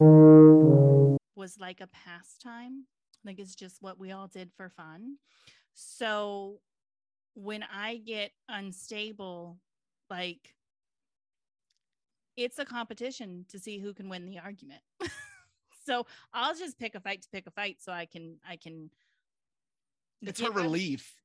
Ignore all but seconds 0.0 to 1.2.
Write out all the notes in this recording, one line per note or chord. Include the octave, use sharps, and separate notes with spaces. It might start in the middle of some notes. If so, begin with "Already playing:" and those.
Already playing: D#3
C#3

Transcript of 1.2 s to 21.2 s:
was like a pastime. Like it's just what we all did for fun. So when I get unstable, like it's a competition to see who can win the argument. so I'll just pick a fight to pick a fight so I can I can It's her relief.